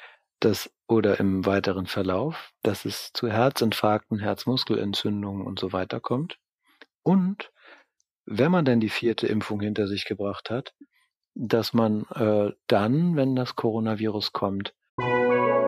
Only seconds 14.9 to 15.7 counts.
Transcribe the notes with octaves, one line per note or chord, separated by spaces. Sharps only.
B2 B4
B3
B2 C#5
A3 C#4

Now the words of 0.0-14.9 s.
das oder im weiteren Verlauf, dass es zu Herzinfarkten, Herzmuskelentzündungen und so weiter kommt. Und wenn man denn die vierte Impfung hinter sich gebracht hat, dass man äh, dann, wenn das Coronavirus kommt,